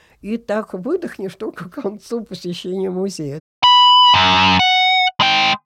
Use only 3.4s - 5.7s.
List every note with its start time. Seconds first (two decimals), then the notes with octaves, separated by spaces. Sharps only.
3.64 B5
4.14 F#2
4.59 F#5
5.21 G#3 G5